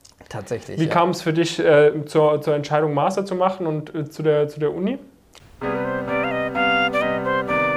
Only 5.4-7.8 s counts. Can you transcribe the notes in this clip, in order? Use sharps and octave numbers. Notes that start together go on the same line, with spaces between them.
C3 G3 B3 G#4
B4
C5
C3 G3 B3 D5
F5
D#5
C3 G3 B3 F5
D5
C3 G3 B3 D#5
C5
C3 D#3 B3 D5